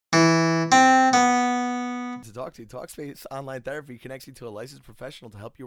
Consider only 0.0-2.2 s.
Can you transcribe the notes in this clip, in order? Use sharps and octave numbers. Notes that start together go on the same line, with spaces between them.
E3
C4
B3